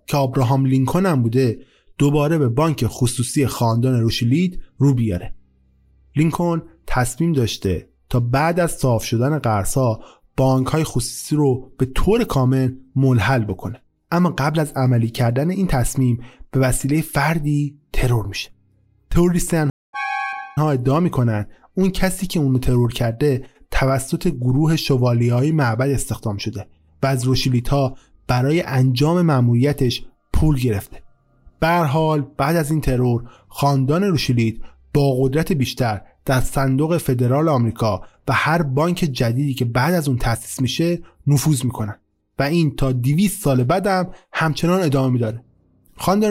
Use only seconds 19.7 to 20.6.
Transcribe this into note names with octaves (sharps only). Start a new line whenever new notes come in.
G5 G#5 C#6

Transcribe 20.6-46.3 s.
ها ادعا می‌کنن اون کسی که اونو ترور کرده توسط گروه شوالی های معبد استخدام شده و از روشیلیت ها برای انجام مأموریتش پول گرفته. به حال بعد از این ترور خاندان روشیلیت با قدرت بیشتر در صندوق فدرال آمریکا و هر بانک جدیدی که بعد از اون تأسیس میشه نفوذ می‌کنن. و این تا 200 سال بعدم همچنان ادامه میداره. خاندان